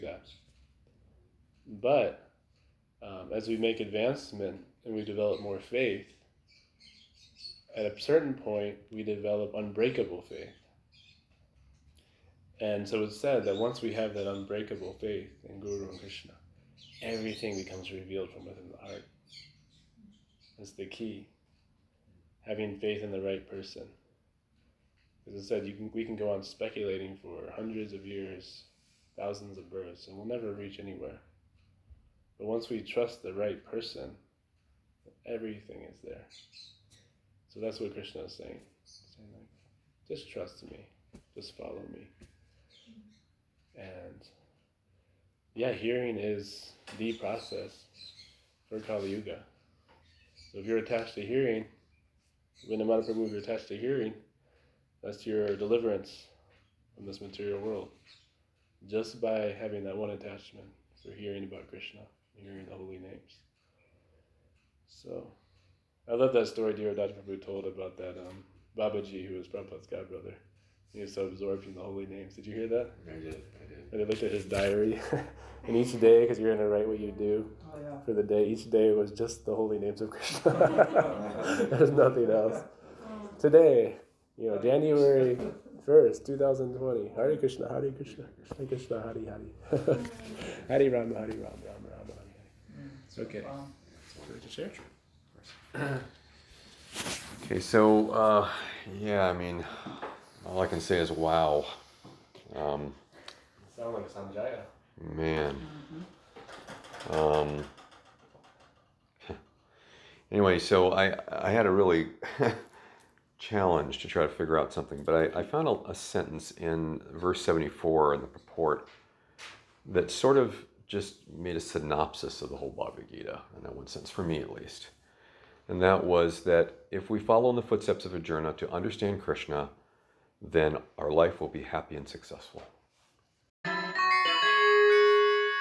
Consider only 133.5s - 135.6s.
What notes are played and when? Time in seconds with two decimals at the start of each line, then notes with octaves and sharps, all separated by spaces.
133.65 F3 E4 A6
133.95 F#4 C#6 A#6
134.11 C7 C#7
134.25 E4 B4 F#7
134.42 G#3 G#4 G#6 B6
134.90 F#6 C#7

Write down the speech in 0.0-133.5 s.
that. But um, as we make advancement and we develop more faith, at a certain point, we develop unbreakable faith. And so it's said that once we have that unbreakable faith in Guru and Krishna, everything becomes revealed from within the heart. That's the key. Having faith in the right person. As I said, you can, we can go on speculating for hundreds of years, thousands of births, and we'll never reach anywhere. But once we trust the right person, everything is there. So that's what Krishna is saying. saying like, just trust me, just follow me. And yeah, hearing is the process for Kali Yuga. So if you're attached to hearing, when matter Prabhu, you're attached to hearing, that's your deliverance from this material world. Just by having that one attachment for hearing about Krishna, hearing the holy names. So I love that story dear Dr. Prabhu told about that um, Babaji who was Prabhupada's godbrother. He was so absorbed in the holy names. Did you hear that? I did. I did. And I looked at his diary, and each day, because you're going to write what you do Oh, yeah. for the day, each day was just the holy names of Krishna. There's nothing else. Today, you know, January 1st, 2020, Hare Krishna, Hare Krishna, Krishna Krishna, Hare Hare. Hare Rama, Hare Rama, Rama Rama, Hare Hare. It's okay. Would you share? Okay, so uh, yeah, I mean, all I can say is wow. Um, Sound like Sanjaya. man. Um, anyway, so I I had a really challenge to try to figure out something, but I, I found a, a sentence in verse 74 in the purport that sort of just made a synopsis of the whole Bhagavad Gita in that one sense, for me at least. And that was that if we follow in the footsteps of Arjuna to understand Krishna, then our life will be happy and successful.